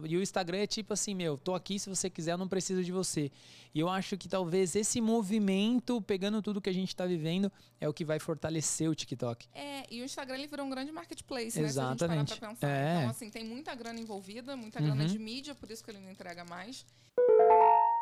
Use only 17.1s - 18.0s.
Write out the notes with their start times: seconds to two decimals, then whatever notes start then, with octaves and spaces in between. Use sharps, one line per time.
17.18 B4
17.29 A4
17.39 F5
17.50 A5
17.61 A#5